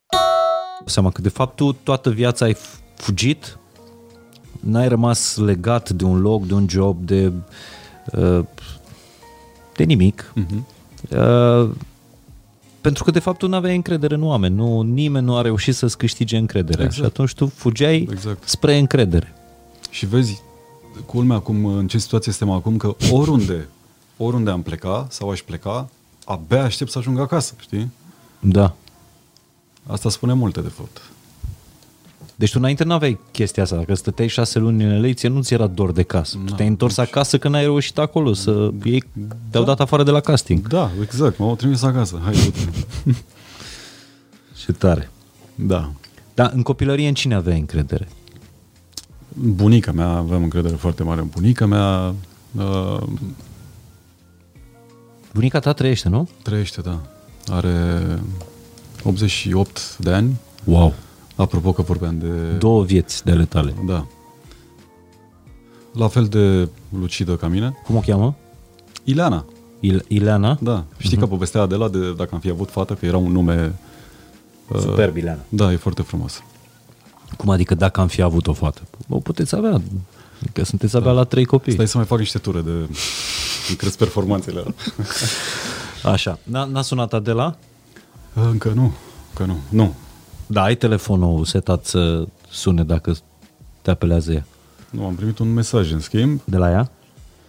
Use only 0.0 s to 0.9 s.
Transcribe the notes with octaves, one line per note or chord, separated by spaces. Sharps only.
F#4 E5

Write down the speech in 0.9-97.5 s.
seama că de fapt tu toată viața ai f- fugit, n-ai rămas legat de un loc, de un job, de, uh, de nimic. Uh-huh. Uh, pentru că de fapt tu nu aveai încredere în oameni, nu, nimeni nu a reușit să-ți câștige încrederea Exact. și atunci tu fugeai Exact. spre încredere. Și vezi, culmea acum, în ce situație suntem acum, că oriunde, oriunde am pleca sau aș pleca, abia aștept să ajung acasă, știi? Da. Asta spune multe, de fapt. Deci tu înainte nu aveai chestia asta, dacă stăteai șase luni în elecție, nu ți era dor de casă. Tu Nu, te-ai întors acasă când ai reușit acolo, să ei te-au dat afară de la casting. Da, exact, m-au trimis acasă. Hai, du-te. Și tare. Da. Dar în copilărie în cine aveai încredere? Bunica mea, aveam încredere foarte mare în bunica mea. Uh, Bunica ta trăiește, nu? trăiește, da. Are 88 de ani. Wow. Apropo că vorbeam de... Două vieți de ale tale. Da. La fel de lucidă ca mine. Cum o cheamă? Ileana. Il- Ileana? Da. Știi că povestea Adela de dacă am fi avut fată, că era un nume... uh, Superb, Ileana. Da, e foarte frumos. Cum adică dacă am fi avut o fată? O puteți avea. Că sunteți abia la trei copii. Stai să mai fac niște ture de... Îmi cresc performanțele. Așa. N-a, n-a sunat Adela? Încă nu. Încă nu. Nu. Da, ai telefonul setat să sune dacă te apelează ea. Nu, am primit un mesaj în schimb. De la ea?